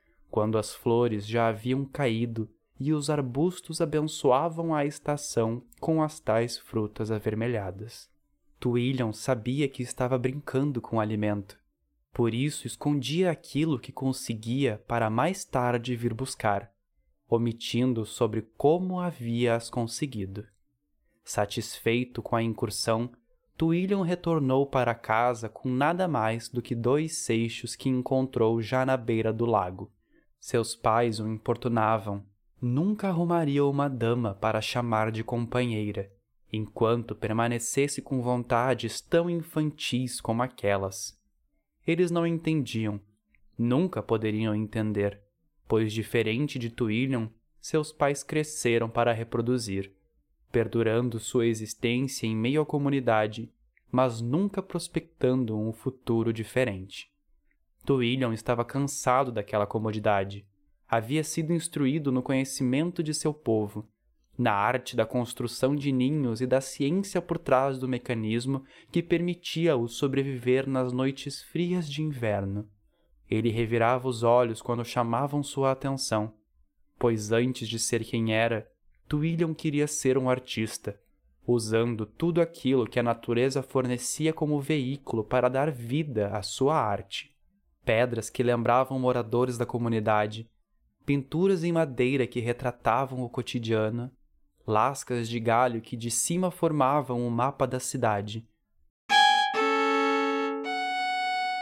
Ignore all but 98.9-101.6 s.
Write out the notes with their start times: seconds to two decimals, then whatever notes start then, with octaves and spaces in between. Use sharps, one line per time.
99.09 G5 G#5
99.54 C#4 A4
100.65 F#5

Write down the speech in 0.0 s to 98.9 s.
quando as flores já haviam caído e os arbustos abençoavam a estação com as tais frutas avermelhadas. Twillion sabia que estava brincando com o alimento. Por isso escondia aquilo que conseguia para mais tarde vir buscar, omitindo sobre como havia as conseguido. Satisfeito com a incursão, Twillion retornou para casa com nada mais do que dois seixos que encontrou já na beira do lago. Seus pais o importunavam. Nunca arrumaria uma dama para chamar de companheira enquanto permanecesse com vontades tão infantis como aquelas. Eles não entendiam, nunca poderiam entender, pois, diferente de Twillion, seus pais cresceram para reproduzir, perdurando sua existência em meio à comunidade, mas nunca prospectando um futuro diferente. Twillion estava cansado daquela comodidade. Havia sido instruído no conhecimento de seu povo na arte da construção de ninhos e da ciência por trás do mecanismo que permitia-o sobreviver nas noites frias de inverno. Ele revirava os olhos quando chamavam sua atenção, pois antes de ser quem era, Twilliam queria ser um artista, usando tudo aquilo que a natureza fornecia como veículo para dar vida à sua arte. Pedras que lembravam moradores da comunidade, pinturas em madeira que retratavam o cotidiano, lascas de galho que de cima formavam o mapa da cidade.